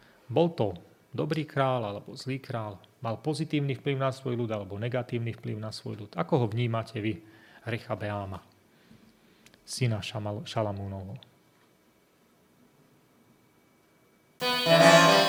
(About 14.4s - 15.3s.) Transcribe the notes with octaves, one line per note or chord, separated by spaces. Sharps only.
B3
D3 E3
E3 F3 C#4
G3